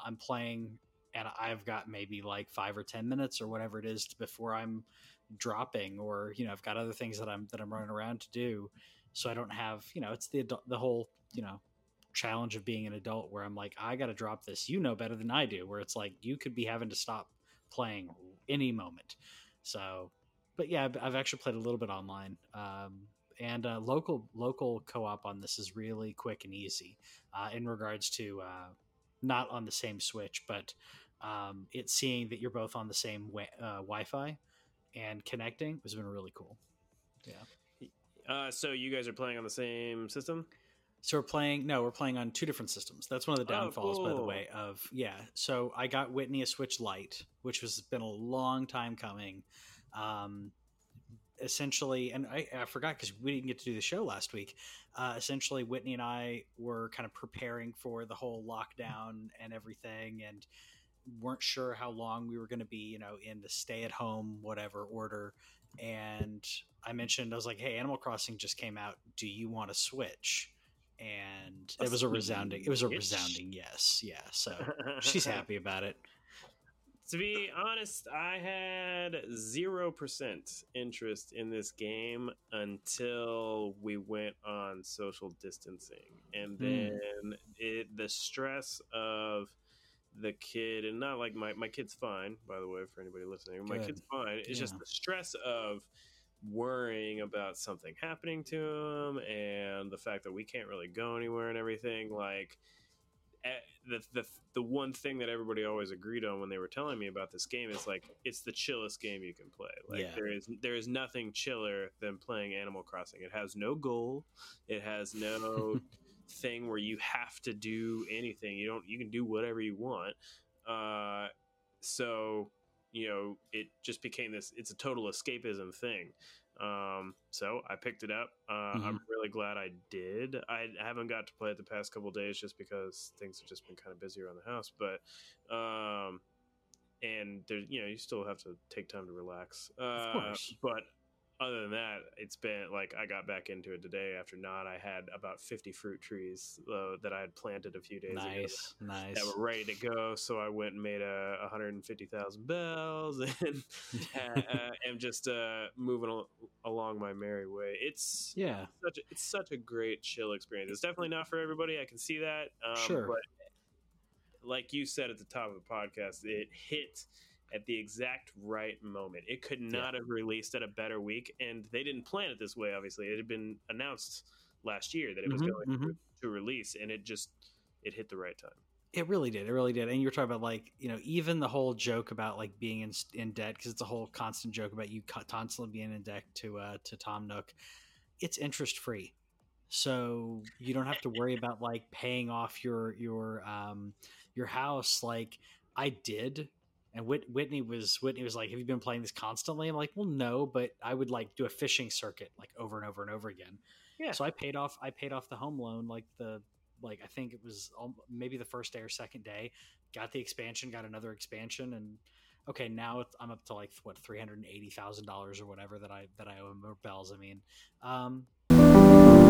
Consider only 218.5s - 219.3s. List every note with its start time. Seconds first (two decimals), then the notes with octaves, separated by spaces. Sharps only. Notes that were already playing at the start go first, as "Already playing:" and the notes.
Already playing: E2
218.58 D4
218.74 G3
218.90 D4
219.06 A#2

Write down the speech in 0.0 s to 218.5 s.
I'm playing, and I've got maybe like five or ten minutes or whatever it is before I'm dropping, or you know, I've got other things that I'm that I'm running around to do. So I don't have, you know, it's the the whole, you know, challenge of being an adult where I'm like, I got to drop this. You know better than I do. Where it's like you could be having to stop playing any moment. So, but yeah, I've- actually played a little bit online. Um, and uh, local local co-op on this is really quick and easy uh, in regards to uh, not on the same switch, but um, it's seeing that you're both on the same wa- uh, Wi-Fi and connecting has been really cool. Yeah. Uh, so you guys are playing on the same system? So we're playing. No, we're playing on two different systems. That's one of the Oh, downfalls, by the way. Of yeah. So I got Whitney a Switch Lite, which has been a long time coming. Um, essentially, and I, I forgot because we didn't get to do the show last week. Uh, essentially, Whitney and I were kind of preparing for the whole lockdown and everything, and weren't sure how long we were going to be, you know, in the stay-at-home whatever order. And I mentioned, I was like, "Hey, Animal Crossing just came out. Do you want to switch?" And A it was a resounding. It was a resounding yes. Yeah. So she's happy about it. To be honest, I had zero percent interest in this game until we went on social distancing, and Hmm. then it the stress of the kid, and not like my my kid's fine, by the way, for anybody listening. My Good. kid's fine. It's Yeah. just the stress of worrying about something happening to him, and the fact that we can't really go anywhere and everything. Like eh, the, the the one thing that everybody always agreed on when they were telling me about this game is like it's the chillest game you can play. Like Yeah. there is there is nothing chiller than playing Animal Crossing. It has no goal. It has no thing where you have to do anything. You don't you can do whatever you want. Uh so you know it just became this it's a total escapism thing um so i picked it up uh i'm really glad i did i haven't got to play it the past couple days just because things have just been kind of busy around the house but um and there's you know you still have to take time to relax uh course. but other than that, it's been like I got back into it today after not. I had about 50 fruit trees uh, that I had planted a few days nice, ago nice. nice. that were ready to go. So I went and made a 150,000 bells and uh, am just uh, moving al- along my merry way. It's yeah, such a, it's such a great chill experience. It's definitely not for everybody. I can see that. Um, Sure. But like you said at the top of the podcast, it hit at the exact right moment. It could not have released at a better week, and they didn't plan it this way. Obviously, it had been announced last year that it was Mhm, going mhm. to, to release, and it just it hit the right time. It really did. It really did. And you're talking about like you know even the whole joke about like being in in debt because it's a whole constant joke about you constantly being in debt to uh, to Tom Nook. It's interest free, so you don't have to worry about like paying off your your um your house. Like I did. And Whitney was Whitney was like, "Have you been playing this constantly?" I'm like, "Well, no, but I would like do a fishing circuit like over and over and over again." Yeah. So I paid off I paid off the home loan like the like I think it was maybe the first day or second day. Got the expansion, got another expansion, and okay, now it's, I'm up to like what three hundred and eighty thousand dollars or whatever that I that I owe in bells. I mean, um,